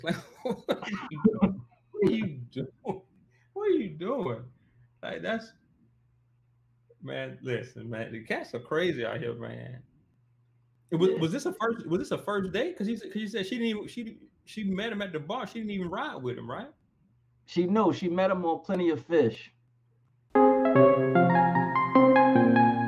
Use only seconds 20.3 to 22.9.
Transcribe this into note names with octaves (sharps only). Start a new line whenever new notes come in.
C4 G#4
E5
C3 C#5
F3 F5
A#5
G#5
C3 A#5
C6
C4 C6
G#5
A#2 G5
G#5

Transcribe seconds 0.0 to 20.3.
Like what are you doing? What are you doing? What are you doing? Like that's man, listen, man, the cats are crazy out here, man. It was, Yeah. was this a first was this a first date? Because he said because he said she didn't even she she met him at the bar. She didn't even ride with him, right? She knew. She met him on Plenty of Fish.